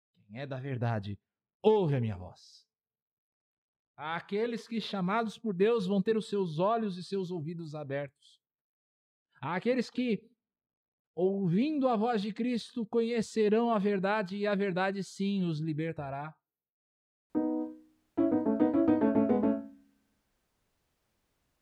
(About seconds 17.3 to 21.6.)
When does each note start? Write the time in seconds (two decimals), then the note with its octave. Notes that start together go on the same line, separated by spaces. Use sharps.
17.35 B3 D#4
18.17 C#4 E4
18.31 B3 D#4
18.46 A3 C#4
18.60 B3 D#4
18.74 C#4 E4
18.88 B3 D#4
19.01 A3 C#4
19.15 A3 C#4
19.29 G#3 B3
19.43 A3 C#4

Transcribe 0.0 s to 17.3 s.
Quem é da verdade, ouve a minha voz. Aqueles que, chamados por Deus, vão ter os seus olhos e seus ouvidos abertos. Aqueles que ouvindo a voz de Cristo, conhecerão a verdade e a verdade sim os libertará.